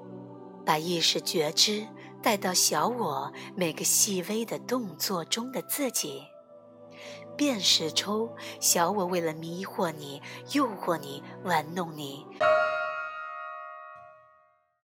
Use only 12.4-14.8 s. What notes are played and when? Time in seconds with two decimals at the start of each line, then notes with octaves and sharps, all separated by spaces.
12.41 D#5 F5 C#6 E6 F6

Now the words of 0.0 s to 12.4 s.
把意识觉知带到小我每个细微的动作中的自己。辨识出小我为了迷惑你、诱惑你、玩弄你，